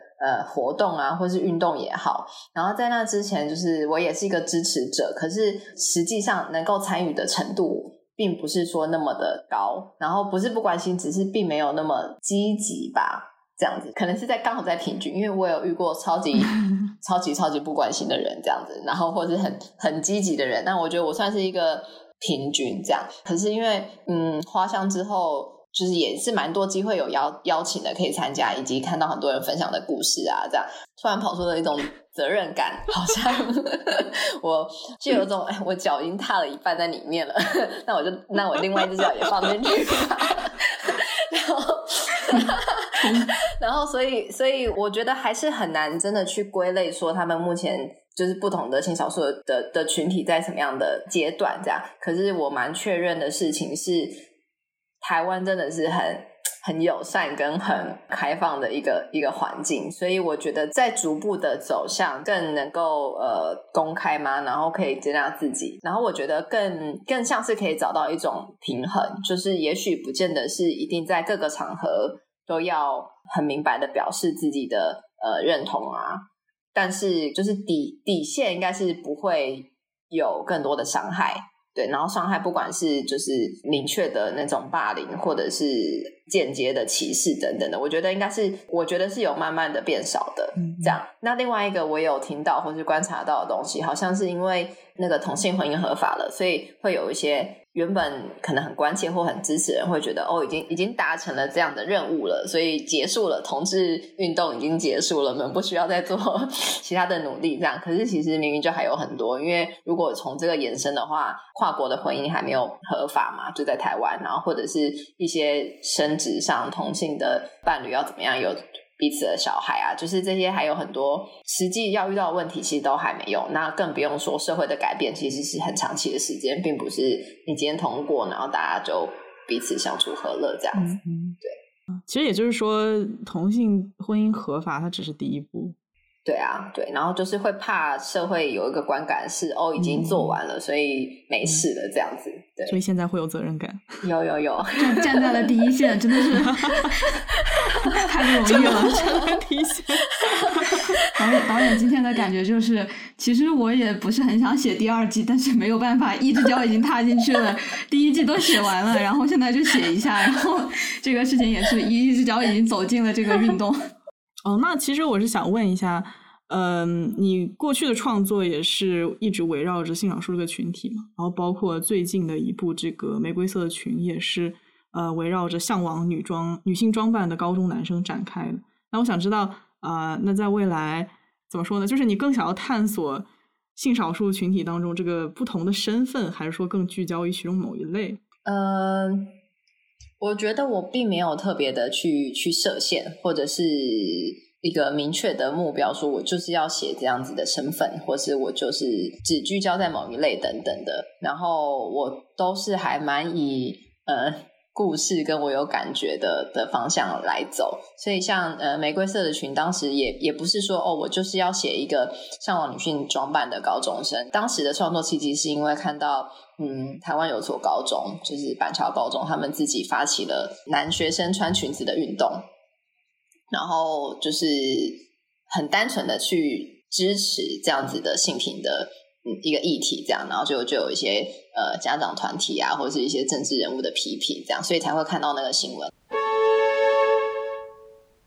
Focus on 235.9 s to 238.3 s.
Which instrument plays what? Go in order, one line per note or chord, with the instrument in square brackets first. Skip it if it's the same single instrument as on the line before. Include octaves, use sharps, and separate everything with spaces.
[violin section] A4 C#5